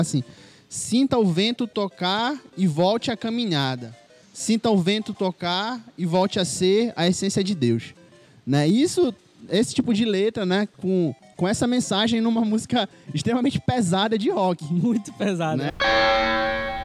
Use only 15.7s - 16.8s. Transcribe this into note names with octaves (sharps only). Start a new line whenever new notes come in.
C#5 G5